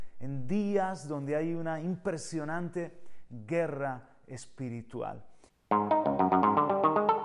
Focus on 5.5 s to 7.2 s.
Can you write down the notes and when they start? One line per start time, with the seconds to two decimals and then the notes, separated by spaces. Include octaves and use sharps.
5.71 G#2
5.91 D#4
6.06 C#2
6.19 F#2
6.32 F#2
6.43 G#2
6.57 D3
6.70 G3
6.84 D#3
6.96 G#3
7.09 A4